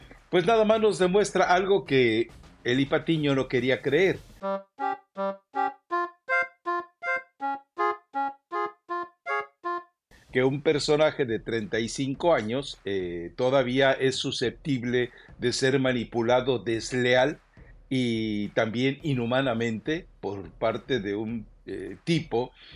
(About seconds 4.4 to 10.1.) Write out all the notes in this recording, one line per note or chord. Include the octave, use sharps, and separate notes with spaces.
G3
C#4 G4
G3
C#4 G4
F4
C5 F5
F4
C5 F5
C#4
F4 G#4
C#4
F4 G#4
F4
G#4 C#5 F5
F4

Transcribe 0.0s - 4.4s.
pues nada más nos demuestra algo que Eli Patiño no quería creer,